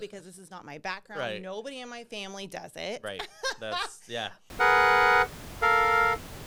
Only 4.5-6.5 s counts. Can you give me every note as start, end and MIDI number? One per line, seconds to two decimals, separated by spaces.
4.60 5.22 68
4.60 5.22 70
4.60 5.22 71
4.60 5.22 78
5.62 6.13 69
5.62 6.13 70
5.62 6.13 77